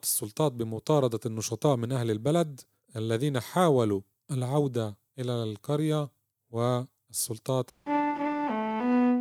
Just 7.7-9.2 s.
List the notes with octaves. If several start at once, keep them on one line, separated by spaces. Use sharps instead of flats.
D4
D4
A3
B3